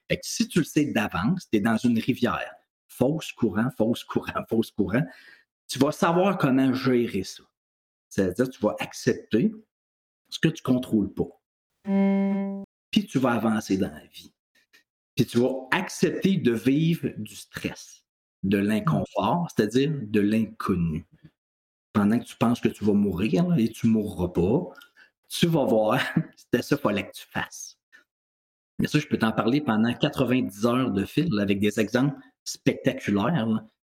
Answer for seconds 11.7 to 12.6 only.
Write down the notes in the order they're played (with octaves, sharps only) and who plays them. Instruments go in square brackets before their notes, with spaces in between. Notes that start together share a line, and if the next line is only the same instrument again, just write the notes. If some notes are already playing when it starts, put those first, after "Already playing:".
[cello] G3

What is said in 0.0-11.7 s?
Fait que si tu le sais d'avance, tu es dans une rivière fausse courant, fausse courant, fausse courant, tu vas savoir comment gérer ça. C'est-à-dire, tu vas accepter ce que tu ne contrôles pas.